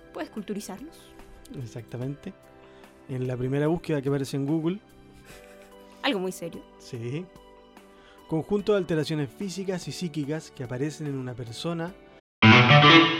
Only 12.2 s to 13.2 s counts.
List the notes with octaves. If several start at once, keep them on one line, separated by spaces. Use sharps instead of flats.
A2
B2
D3
D3
E3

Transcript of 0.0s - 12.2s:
¿Puedes culturizarnos? Exactamente. En la primera búsqueda que aparece en Google, Algo muy serio. sí. Conjunto de alteraciones físicas y psíquicas que aparecen en una persona